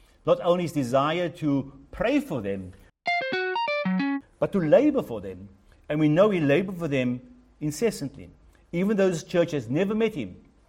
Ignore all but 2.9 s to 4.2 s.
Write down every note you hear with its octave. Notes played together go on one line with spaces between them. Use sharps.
F5
C5
F#4
A#5
D5
F#3
C#4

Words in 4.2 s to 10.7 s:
but to labor for them. And we know he labored for them incessantly. Even though this church has never met him,